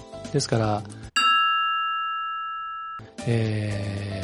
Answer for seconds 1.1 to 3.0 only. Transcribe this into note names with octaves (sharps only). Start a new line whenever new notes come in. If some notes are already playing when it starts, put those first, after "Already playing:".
E6 G#6 F7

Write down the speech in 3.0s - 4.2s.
えー